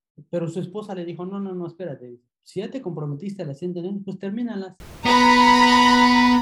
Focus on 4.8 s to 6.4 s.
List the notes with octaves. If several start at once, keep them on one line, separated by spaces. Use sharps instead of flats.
B3 A#5 B5